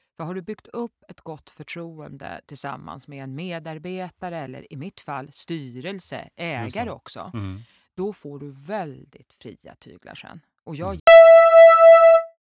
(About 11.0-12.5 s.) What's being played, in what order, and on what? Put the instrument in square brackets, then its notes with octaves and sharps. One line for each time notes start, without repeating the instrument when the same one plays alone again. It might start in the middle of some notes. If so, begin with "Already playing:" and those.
[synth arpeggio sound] E5